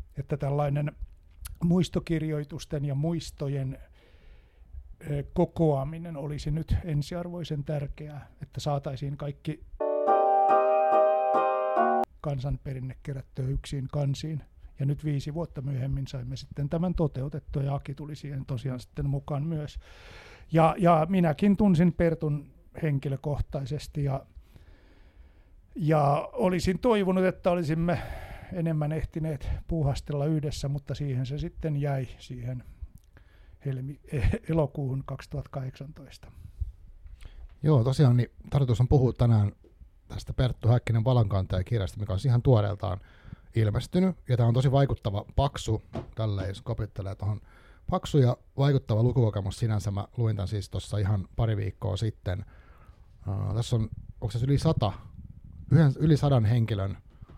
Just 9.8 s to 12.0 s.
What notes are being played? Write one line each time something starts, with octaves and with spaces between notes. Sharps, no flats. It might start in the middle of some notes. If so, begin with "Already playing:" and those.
Already playing: D4 F#4 A4 D#5
C4 G4 A#4 D#5
C4 G4 A#4 D#5
C4 G4 A#4 D#5
C4 G4 A#4 D#5
A#3 F#4 A#4